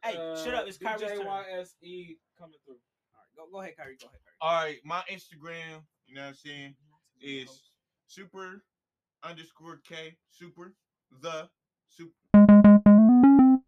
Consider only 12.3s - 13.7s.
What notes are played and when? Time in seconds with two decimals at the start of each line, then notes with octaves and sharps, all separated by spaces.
12.34 G#3
12.49 G#3
12.64 G#3
12.86 G#3
12.98 A3
13.09 B3
13.23 C#4
13.39 C4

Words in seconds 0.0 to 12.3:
Hey, shut up, it's Kyrie's turn. DJYSE coming through. All right, go go ahead, Kyrie. Go ahead, Kyrie. All right, my Instagram, you know what I'm saying, is super underscore K super the super